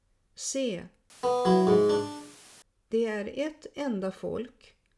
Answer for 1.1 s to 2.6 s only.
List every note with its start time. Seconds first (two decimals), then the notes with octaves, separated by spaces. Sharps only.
1.23 B3
1.45 F#3 E4
1.67 G#2
1.90 D4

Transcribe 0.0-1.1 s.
Se,